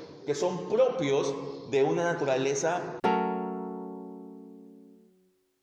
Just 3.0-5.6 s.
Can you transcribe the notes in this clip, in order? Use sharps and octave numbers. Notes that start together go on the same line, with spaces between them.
F#3 A3 C#4 A#4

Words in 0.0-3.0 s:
que son propios de una naturaleza